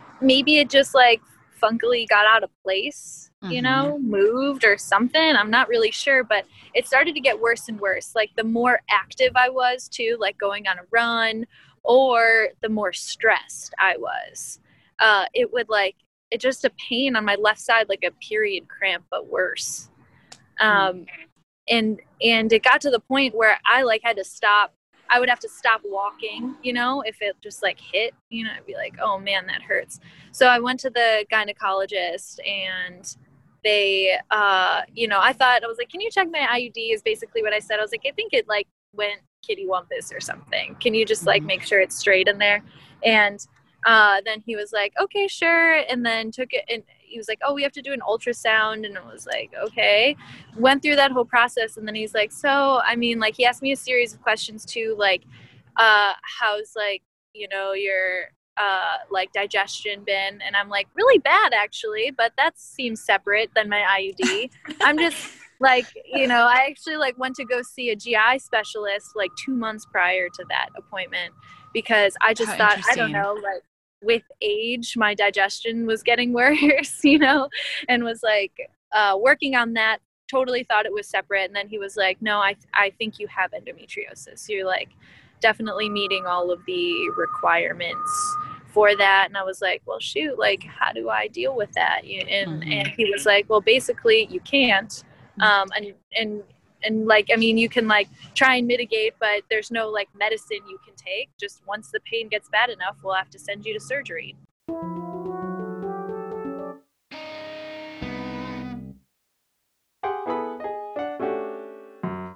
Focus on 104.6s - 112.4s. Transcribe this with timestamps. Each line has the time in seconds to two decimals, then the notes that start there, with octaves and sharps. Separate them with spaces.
104.69 E4
104.82 F3
104.96 F4
105.13 F#4
105.26 F#4
105.42 F#3
105.59 A4
105.83 G4
106.09 A4
106.32 A4
106.45 C#4
106.59 D5
107.12 C#3 D#4
108.02 C2 B3
110.03 G4 G#4 F#5 G5 C6
110.26 B3 E4 G#4 A4 B4 B5
110.60 G#4 D#5
110.96 D4 F#5
111.20 A3 C#4 D4 F#4 G4
112.03 F#2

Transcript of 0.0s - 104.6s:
maybe it just like funkily got out of place, you Mhm. know, moved or something. I'm not really sure, but it started to get worse and worse. Like the more active I was too, like going on a run, or the more stressed I was. Uh, it would like it just a pain on my left side, like a period cramp, but worse. Um, and and it got to the point where I like had to stop. I would have to stop walking, you know, if it just like hit, you know, I'd be like, oh man, that hurts. So I went to the gynecologist and they uh you know i thought i was like can you check my iud is basically what i said i was like i think it like went kitty wampus or something can you just like Mhm. make sure it's straight in there and uh then he was like okay sure and then took it and he was like, "Oh, we have to do an ultrasound," and it was like, "Okay." Went through that whole process, and then he's like, "So, I mean, like, he asked me a series of questions too, like, uh, how's like, you know, your uh, like digestion been?" And I'm like, "Really bad, actually, but that seems separate than my IUD." I'm just like you know i actually like went to go see a gi specialist like two months prior to that appointment because i just How thought i don't know like with age my digestion was getting worse you know and was like uh, working on that totally thought it was separate. And then he was like no i, I think you have endometriosis. You're like definitely meeting all of the requirements for that. And i was like well shoot like how do i deal with that? And Mhm. and he was like well basically you can't um and and and like i mean you can like try and mitigate but there's no like medicine you can take. Just once the pain gets bad enough we'll have to send you to surgery.